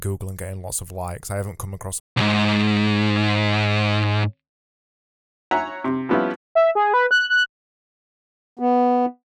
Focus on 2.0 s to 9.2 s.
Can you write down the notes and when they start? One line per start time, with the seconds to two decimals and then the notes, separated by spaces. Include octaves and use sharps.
2.17 B1 G#2
5.51 C#5 E5 F#5 G#5 A#5
5.84 C3
6.09 F3 G3 B3 C#4 E4 F4
6.55 E5
6.75 G#4
6.94 B4
7.11 F#6
7.30 F#6
8.59 B3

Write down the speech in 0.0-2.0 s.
Google and getting lots of likes. I haven't come across